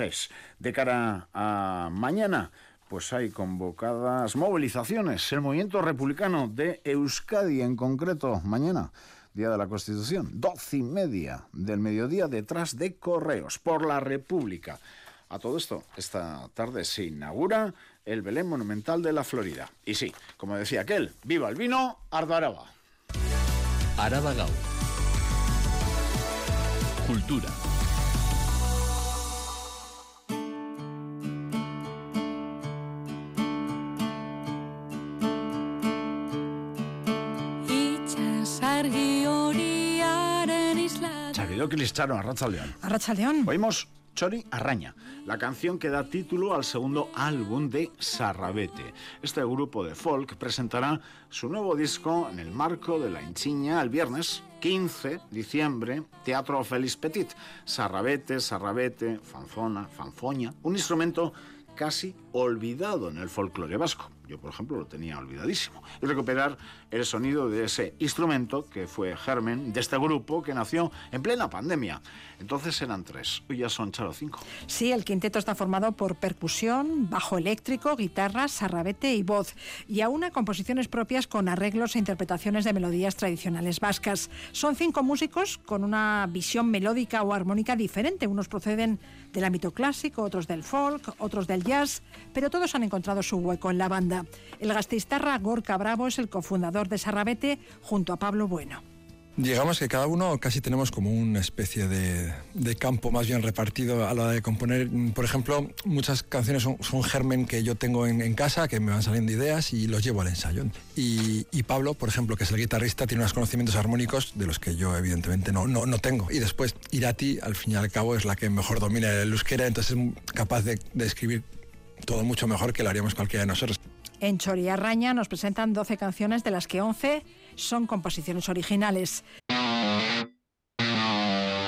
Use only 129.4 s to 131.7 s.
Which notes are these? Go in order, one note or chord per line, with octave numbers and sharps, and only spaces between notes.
B2
A#2
G#2
A2
A#2
A#2
A2
G#2
G2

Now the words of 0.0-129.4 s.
De cara a mañana, pues hay convocadas movilizaciones. El movimiento republicano de Euskadi en concreto, mañana. Día de la Constitución, doce y media del mediodía detrás de Correos, por la República. A todo esto, esta tarde se inaugura el Belén Monumental de la Florida. Y sí, como decía aquel, viva el vino, Arda Araba. Araba Gau. Cultura. Arracha León. Arracha León. Oímos Chori Arraña, la canción que da título al segundo álbum de Sarrabete. Este grupo de folk presentará su nuevo disco en el marco de la Inchiña el viernes 15 de diciembre, Teatro Félix Petit. Sarrabete, Sarrabete, fanzona, fanfoña, un instrumento casi olvidado en el folclore vasco. Yo, por ejemplo, lo tenía olvidadísimo. Y recuperar el sonido de ese instrumento que fue germen de este grupo que nació en plena pandemia. Entonces eran tres, hoy ya son charo cinco. Sí, el quinteto está formado por percusión, bajo eléctrico, guitarra, sarrabete y voz, y aún a composiciones propias con arreglos e interpretaciones de melodías tradicionales vascas. Son cinco músicos con una visión melódica o armónica diferente. Unos proceden del ámbito clásico, otros del folk, otros del jazz, pero todos han encontrado su hueco en la banda. El gastistarra Gorka Bravo es el cofundador de Sarrabete junto a Pablo Bueno. Digamos que cada uno casi tenemos como una especie de, campo más bien repartido a la hora de componer. Por ejemplo, muchas canciones son, germen que yo tengo en, casa, que me van saliendo ideas y los llevo al ensayo. Y, Pablo, por ejemplo, que es el guitarrista, tiene unos conocimientos armónicos de los que yo evidentemente no, no, no tengo. Y después Irati, al fin y al cabo, es la que mejor domina el euskera, entonces es capaz de escribir todo mucho mejor que lo haríamos cualquiera de nosotros. En Choriarraña nos presentan 12 canciones de las que 11 son composiciones originales.